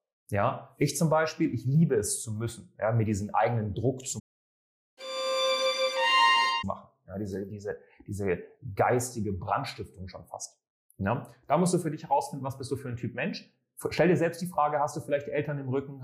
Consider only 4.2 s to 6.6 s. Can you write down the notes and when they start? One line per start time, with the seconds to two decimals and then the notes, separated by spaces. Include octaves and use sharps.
5.05 C5 D6
5.99 A#5 C6